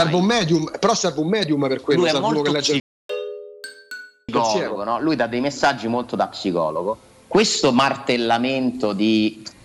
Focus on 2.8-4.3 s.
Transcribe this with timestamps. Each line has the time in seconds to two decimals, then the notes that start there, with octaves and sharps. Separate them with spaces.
3.09 G#4 B4 D5
3.64 G6
3.91 F#6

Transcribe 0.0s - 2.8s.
Serve un medium, però serve un medium per quello, lui è molto che legge il